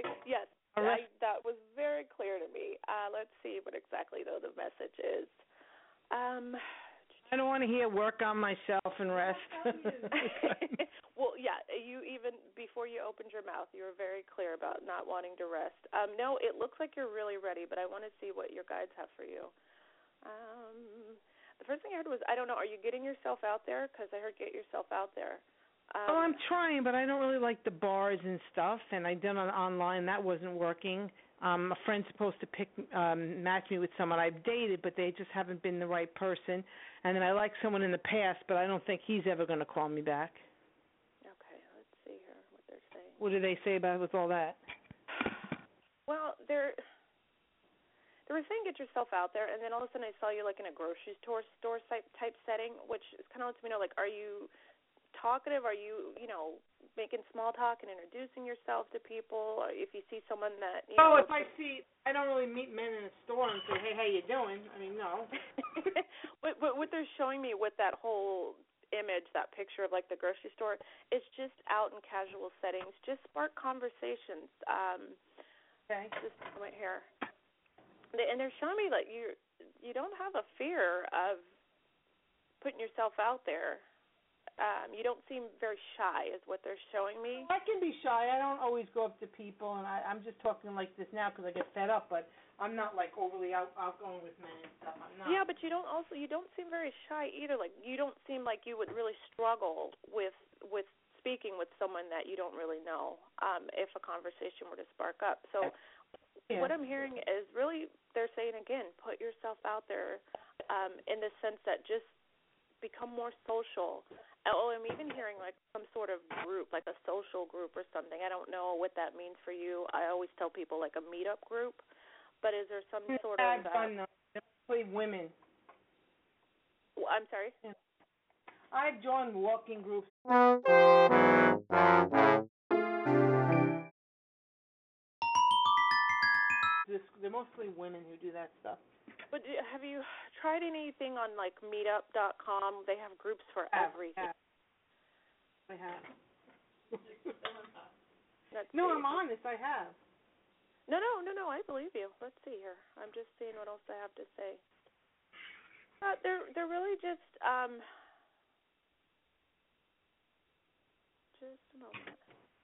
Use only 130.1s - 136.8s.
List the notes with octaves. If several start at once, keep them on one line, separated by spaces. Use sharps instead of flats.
B3
F3 G4 C5
G#2 E3 F#3 B3
F#2 F3
A2 C#3
A3 F4 G#4
C3 D4 G4
E3 D7
A#5
B5
G7
D6
B6
A6
C7
G#6
A6
D#7
E6